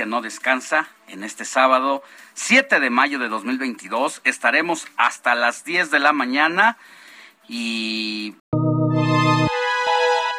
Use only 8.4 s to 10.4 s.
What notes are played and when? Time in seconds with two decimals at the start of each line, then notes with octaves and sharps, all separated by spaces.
8.53 B2 D#3 D#4
8.90 A5 C6 D#6
9.41 B4 G#5 B5
9.87 E5 A5 A#5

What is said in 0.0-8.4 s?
no descansa. En este sábado 7 de mayo de 2022. Estaremos hasta las 10 de la mañana y